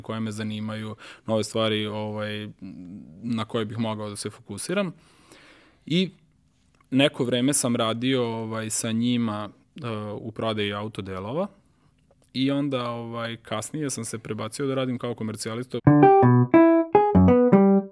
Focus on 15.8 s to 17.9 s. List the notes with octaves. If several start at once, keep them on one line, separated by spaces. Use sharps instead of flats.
D3
G4
B2
E4
G#4
F#2
B3
G3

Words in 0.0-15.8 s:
koje me zanimaju, nove stvari ovaj, na koje bih mogao da se fokusiram. I neko vreme sam radio ovaj, sa njima uh, u prodaji autodelova, I onda ovaj, kasnije sam se prebacio da radim kao komercijalista